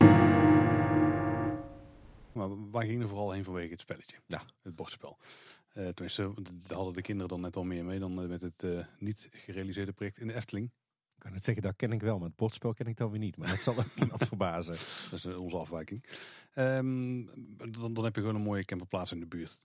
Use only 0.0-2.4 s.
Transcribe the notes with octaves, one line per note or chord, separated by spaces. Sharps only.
G1 A#2 D#3 E3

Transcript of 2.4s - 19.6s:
Maar wij gingen er vooral heen vanwege het spelletje. Ja. Het bordspel. Uh, tenminste, daar hadden de kinderen dan net al meer mee dan met het uh, niet gerealiseerde project in de Efteling. Ik kan het zeggen, dat ken ik wel, maar het bordspel ken ik dan weer niet. Maar dat zal ook verbazen. Dat is uh, onze afwijking. Um, dan, dan heb je gewoon een mooie camperplaats in de buurt.